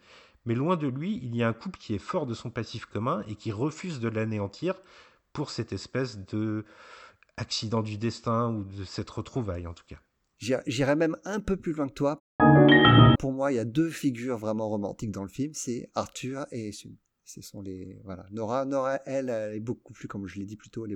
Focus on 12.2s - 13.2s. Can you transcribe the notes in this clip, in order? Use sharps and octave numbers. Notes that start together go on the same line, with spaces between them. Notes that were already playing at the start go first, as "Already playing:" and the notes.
D3 A#3 D#4 G#5 D#6 G#6
A#3 D4 F#4
A#6 G7
A#1 E6 G7
C2 A#2 D#4 D#6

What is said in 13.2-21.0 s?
Pour moi, il y a deux figures vraiment romantiques dans le film, c'est Arthur et Aesung ce sont les voilà. Nora Nora elle, elle est beaucoup plus comme je l'ai dit plus tôt elle est